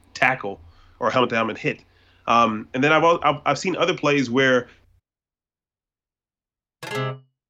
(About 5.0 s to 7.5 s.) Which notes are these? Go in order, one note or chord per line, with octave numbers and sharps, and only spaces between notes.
C3 E3 F3 G#3